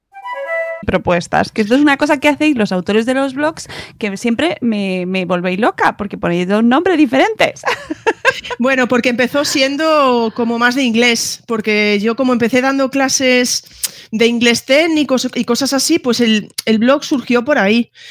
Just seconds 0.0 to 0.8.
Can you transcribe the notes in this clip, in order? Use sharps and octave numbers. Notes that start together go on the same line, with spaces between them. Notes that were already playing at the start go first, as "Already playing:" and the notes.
G5
B5
C#5
E5